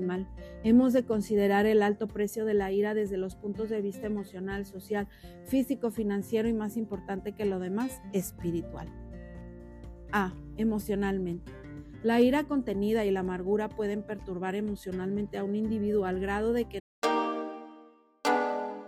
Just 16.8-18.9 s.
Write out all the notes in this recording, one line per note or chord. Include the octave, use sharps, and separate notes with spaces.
A#3 D#4 G4
G#3 B3 D4